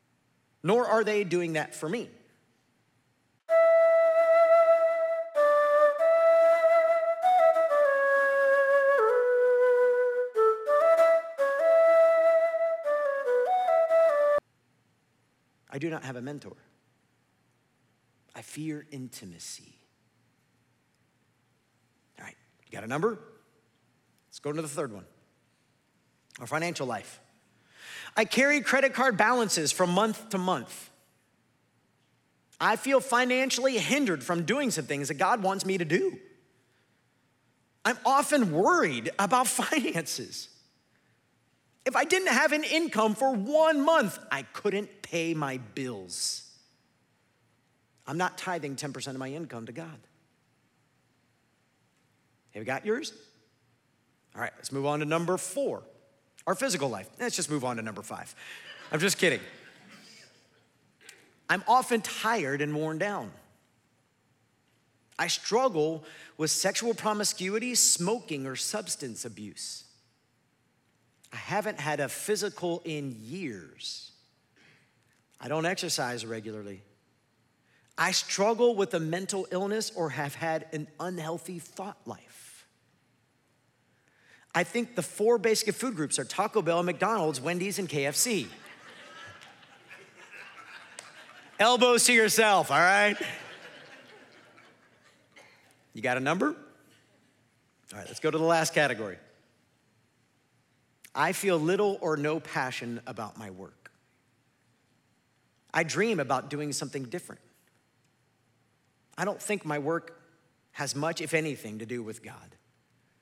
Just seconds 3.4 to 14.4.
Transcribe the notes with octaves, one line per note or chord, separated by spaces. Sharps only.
E5
D5
E5
F#5
E5
E5
D5
C#5
A4
B4
A4
D5
E5
E5
C#5
E5
D5
C#5
B4
F#5
E5
E5
D5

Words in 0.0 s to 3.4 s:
Nor are they doing that for me.